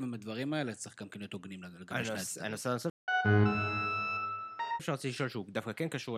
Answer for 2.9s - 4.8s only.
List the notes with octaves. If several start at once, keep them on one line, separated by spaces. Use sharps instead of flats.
F#5
G#2
E6
A#5